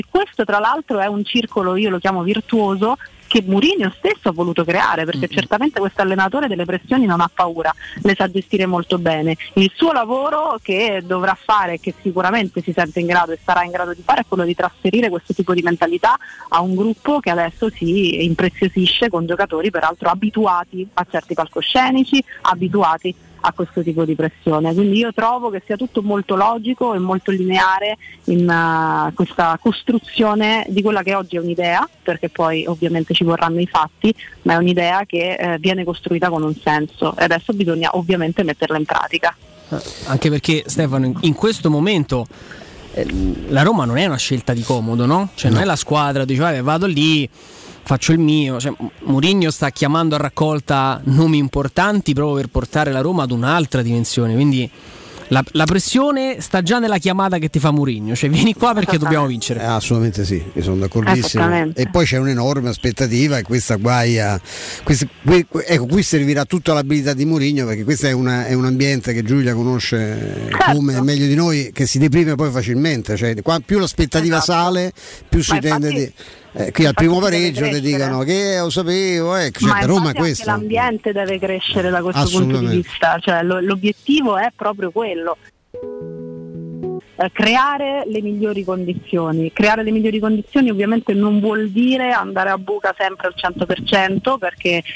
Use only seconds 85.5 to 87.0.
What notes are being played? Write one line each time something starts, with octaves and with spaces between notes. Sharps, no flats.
B4
B3 G#4
E3
B3
E3
E3
B3
F#4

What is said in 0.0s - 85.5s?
e questo tra l'altro è un circolo, io lo chiamo virtuoso, che Mourinho stesso ha voluto creare, perché certamente questo allenatore delle pressioni non ha paura, le sa gestire molto bene. Il suo lavoro che dovrà fare, che sicuramente si sente in grado e sarà in grado di fare, è quello di trasferire questo tipo di mentalità a un gruppo che adesso si impreziosisce con giocatori peraltro abituati a certi palcoscenici, abituati a questo tipo di pressione. Quindi io trovo che sia tutto molto logico e molto lineare in uh, questa costruzione di quella che oggi è un'idea, perché poi ovviamente ci vorranno i fatti, ma è un'idea che eh, viene costruita con un senso e adesso bisogna ovviamente metterla in pratica. Anche perché Stefano, in- questo momento eh, la Roma non è una scelta di comodo, no? Cioè non è la squadra, dice "Vabbè, vado lì, faccio il mio. Cioè, Mourinho sta chiamando a raccolta nomi importanti proprio per portare la Roma ad un'altra dimensione. Quindi la, la pressione sta già nella chiamata che ti fa Mourinho. Cioè vieni qua perché dobbiamo vincere. Eh, assolutamente sì, io sono d'accordissimo. E poi c'è un'enorme aspettativa e questa guaia. questa- que- ecco, qui servirà tutta l'abilità di Mourinho perché questo è, una- è un ambiente che Giulia conosce come meglio di noi, che si deprime poi facilmente. Cioè, qua più l'aspettativa sale, più si Esatto. Ma tende infatti- di. Eh, qui al primo pareggio ti crescere. dicono che lo sapevo, eh, cioè, Ma Roma è questo. l'ambiente deve crescere da questo punto di vista, cioè, lo- l'obiettivo è proprio quello.